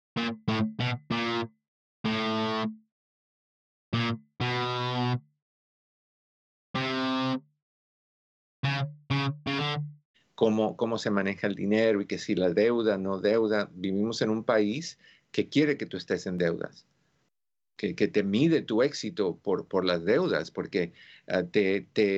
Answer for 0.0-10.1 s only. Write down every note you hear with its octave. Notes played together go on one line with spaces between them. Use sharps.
A#2
A2
B2
A#2
A2
A#2
B2
C3
C#3
C#3
C#3
D3